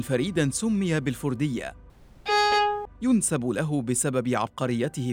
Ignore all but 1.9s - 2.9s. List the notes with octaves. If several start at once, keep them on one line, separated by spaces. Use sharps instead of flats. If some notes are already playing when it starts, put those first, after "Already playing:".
G#4